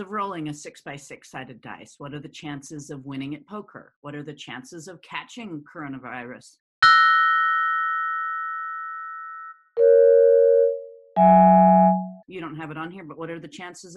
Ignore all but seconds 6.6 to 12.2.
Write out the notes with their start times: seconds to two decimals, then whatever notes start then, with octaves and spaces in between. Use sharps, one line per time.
6.82 E6 F#6 A#6 G7
9.77 A#4 C#5
11.16 F#3 E5 G#5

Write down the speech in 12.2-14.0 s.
You don't have it on here, but what are the chances